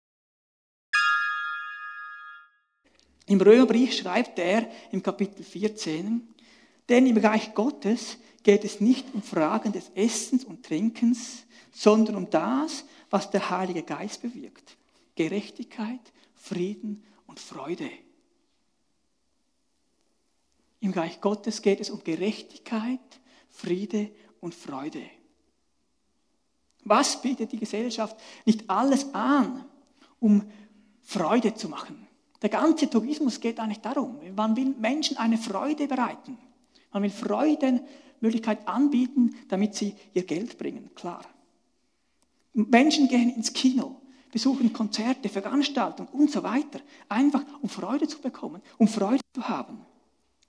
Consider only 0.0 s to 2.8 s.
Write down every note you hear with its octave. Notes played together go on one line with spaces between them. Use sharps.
D#6 F6 G#6 A6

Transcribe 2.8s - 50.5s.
Im Römerbrief schreibt er im Kapitel 14, denn im Reich Gottes geht es nicht um Fragen des Essens und Trinkens, sondern um das, was der Heilige Geist bewirkt. Gerechtigkeit, Frieden und Freude. Im Reich Gottes geht es um Gerechtigkeit, Friede und Freude. Was bietet die Gesellschaft nicht alles an, um Freude zu machen? Der ganze Tourismus geht eigentlich darum. Man will Menschen eine Freude bereiten. Man will Freudenmöglichkeit anbieten, damit sie ihr Geld bringen, klar. Menschen gehen ins Kino, besuchen Konzerte, Veranstaltungen und so weiter, einfach um Freude zu bekommen, um Freude zu haben.